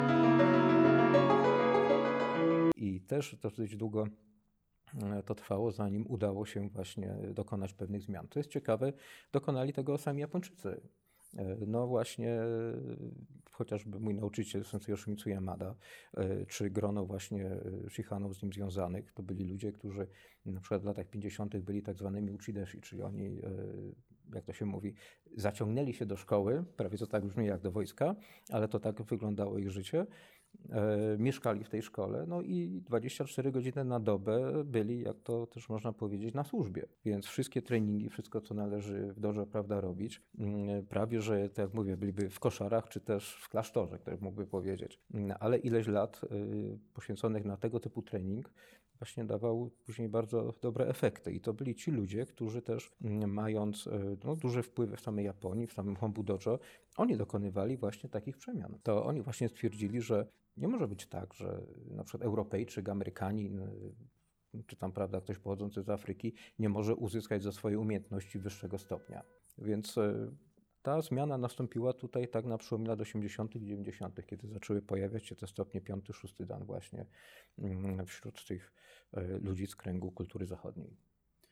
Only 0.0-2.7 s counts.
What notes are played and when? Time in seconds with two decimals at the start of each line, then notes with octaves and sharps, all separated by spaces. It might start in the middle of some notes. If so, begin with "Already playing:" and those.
Already playing: C#3 B3
0.08 E4
0.23 A#3
0.39 F#3
0.53 E4
0.69 E4
0.85 C#3
0.99 A#3
1.14 C#4
1.30 G#4
1.44 B4
1.60 A#3
1.74 G#4
1.89 C#4
2.05 B4
2.20 B4
2.35 E3
2.50 E3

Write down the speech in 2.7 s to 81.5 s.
I też dosyć długo to trwało, zanim udało się właśnie dokonać pewnych zmian. To jest ciekawe, dokonali tego sami Japończycy. E, no właśnie, e, chociażby mój nauczyciel Sensei Yoshimitsu Yamada, e, czy grono właśnie Shihanów z nim związanych, to byli ludzie, którzy na przykład w latach 50. byli tak zwanymi uchideshi, czyli oni, jak to się mówi, zaciągnęli się do szkoły, prawie to tak brzmi jak do wojska, ale to tak wyglądało ich życie mieszkali w tej szkole, no i 24 godziny na dobę byli, jak to też można powiedzieć, na służbie. Więc wszystkie treningi, wszystko co należy w dojo prawda robić, mm, prawie że, tak jak mówię, byliby w koszarach, czy też w klasztorze, ktoś mógłby powiedzieć. Mm, ale ileś lat y, poświęconych na tego typu trening właśnie dawał później bardzo dobre efekty. I to byli ci ludzie, którzy też mm, mając y, no, duże wpływy w samej Japonii, w samym Hombu Dojo, oni dokonywali właśnie takich przemian. To oni właśnie stwierdzili, że nie może być tak, że na przykład Europejczyk, Amerykanin, y, czy tam prawda, ktoś pochodzący z Afryki nie może uzyskać za swoje umiejętności wyższego stopnia. Więc y, ta zmiana nastąpiła tutaj tak na przełomie lat 80. i 90., kiedy zaczęły pojawiać się te stopnie 5, 6 dan właśnie mm, wśród tych y, ludzi z kręgu kultury zachodniej.